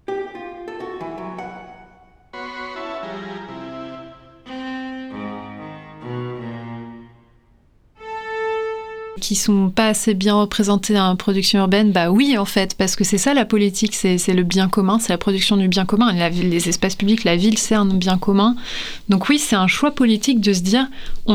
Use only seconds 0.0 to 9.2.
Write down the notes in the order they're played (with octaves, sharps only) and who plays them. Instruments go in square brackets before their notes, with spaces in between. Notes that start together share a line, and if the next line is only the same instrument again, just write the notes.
[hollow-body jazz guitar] G4
F4
A4
F#4
E3
F#3
F#5
[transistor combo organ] B3 F#4 C#5 B5 C6
C#4 E4 E5 A5
F3 G3 G#4 A#5
C3 E4
[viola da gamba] C4
G#2
D#3
B2
A#2
[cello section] A4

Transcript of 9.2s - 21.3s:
qui sont pas assez bien représentées la production urbaine? Bah oui, en fait, parce que c'est ça la politique, c'est le bien commun, c'est la production du bien commun. Les espaces publics, la ville, c'est un bien commun. Donc oui, c'est un choix politique de se dire, on